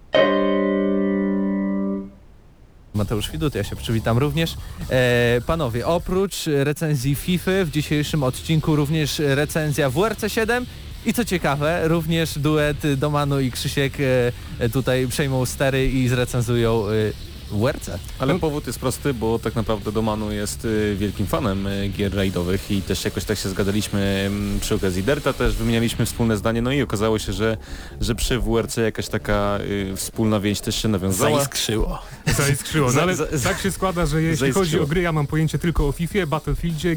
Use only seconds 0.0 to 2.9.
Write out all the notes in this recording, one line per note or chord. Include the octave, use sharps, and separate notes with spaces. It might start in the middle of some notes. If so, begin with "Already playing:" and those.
G3 D4 C5 C#5 D#5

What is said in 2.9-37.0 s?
Mateusz Widut, ja się przywitam również. E, panowie, oprócz recenzji FIFA w dzisiejszym odcinku również recenzja WRC 7 i co ciekawe, również duet Domanu i Krzysiek e, tutaj przejmą stery i zrecenzują WRC. Ale powód jest prosty, bo tak naprawdę Domanu jest y, wielkim fanem y, gier rajdowych i też jakoś tak się zgadaliśmy mm, przy okazji Derta też wymienialiśmy wspólne zdanie, no i okazało się, że, że przy WRC jakaś taka y, wspólna więź też się nawiązała. Zaiskrzyło. Zaiskrzyło, no ale Za- za- tak się składa, że jeśli zaiskrzyło. chodzi o gry, ja mam pojęcie tylko o FIFA, Battlefieldzie,